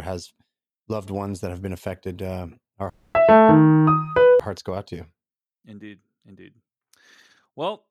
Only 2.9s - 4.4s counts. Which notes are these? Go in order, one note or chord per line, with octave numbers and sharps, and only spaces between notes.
E5
A3
D#3
D#6
B4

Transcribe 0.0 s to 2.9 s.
has loved ones that have been affected, uh, our